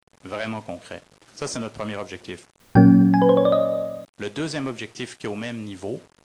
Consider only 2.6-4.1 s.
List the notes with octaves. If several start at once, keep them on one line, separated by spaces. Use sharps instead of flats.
A#2 F#3 A#3 C#4 G5
G#5
B4
C5
C#5
D5
D#5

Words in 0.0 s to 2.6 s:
vraiment concret. Ça, c'est notre premier objectif.